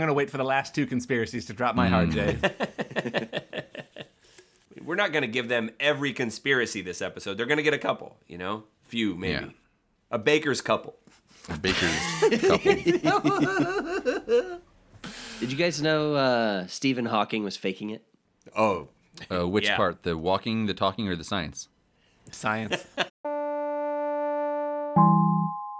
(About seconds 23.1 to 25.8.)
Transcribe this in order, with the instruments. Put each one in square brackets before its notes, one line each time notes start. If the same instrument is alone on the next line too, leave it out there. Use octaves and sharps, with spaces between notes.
[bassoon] D4
[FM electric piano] E3 G3 [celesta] G#5 C6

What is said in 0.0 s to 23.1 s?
going to wait for the last two conspiracies to drop my hard J. We're not going to give them every conspiracy this episode. They're going to get a couple, you know? Few, maybe. Yeah. A baker's couple. A baker's couple. Did you guys know uh, Stephen Hawking was faking it? Oh. Uh, which Yeah. part? The walking, the talking, or the science? Science.